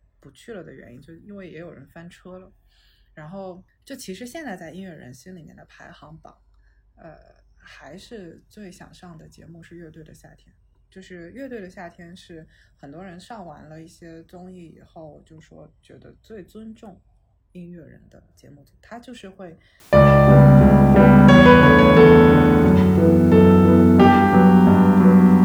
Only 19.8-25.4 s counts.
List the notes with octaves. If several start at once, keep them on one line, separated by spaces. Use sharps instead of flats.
C#2 D5
C#3 G3 B3
C#2
C#3 G3 B3
E2 C#5
B4
D3 A3 C#5
C#5
E2 A4
D3 A3
F#2
E3 B3
F#2 A4
E3 B3
G2 G4
F#3 B3
G2
F#3 B3